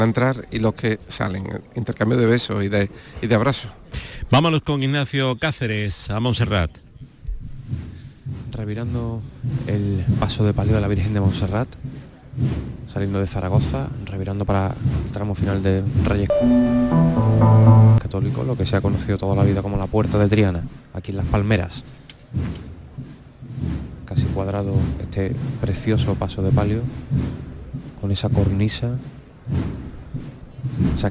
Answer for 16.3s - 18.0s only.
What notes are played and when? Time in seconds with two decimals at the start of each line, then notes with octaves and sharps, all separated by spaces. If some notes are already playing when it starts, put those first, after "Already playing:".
Already playing: D5
16.41 B2
16.66 B2
16.91 E3
17.16 A2
17.41 A2
17.66 A2